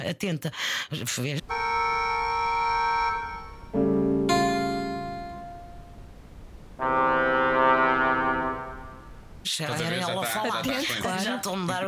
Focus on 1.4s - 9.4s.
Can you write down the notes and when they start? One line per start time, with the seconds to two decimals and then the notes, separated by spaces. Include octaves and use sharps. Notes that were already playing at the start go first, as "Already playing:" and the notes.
1.50 A4 A#4 G5 C#6
3.73 C#3 G3 A3
4.29 F4
6.81 E2 C3